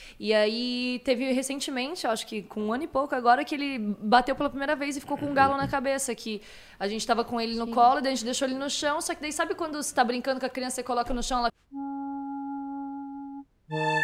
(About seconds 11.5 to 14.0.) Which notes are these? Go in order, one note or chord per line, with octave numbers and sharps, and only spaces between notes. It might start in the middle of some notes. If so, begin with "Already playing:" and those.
C#4
D#3 A5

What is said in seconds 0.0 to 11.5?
E aí teve recentemente, acho que com um ano e pouco agora, que ele bateu pela primeira vez e ficou com um galo na cabeça. Que a gente tava com ele no colo, daí a gente deixou ele no chão, só que daí sabe quando você tá brincando com a criança e coloca no chão, ela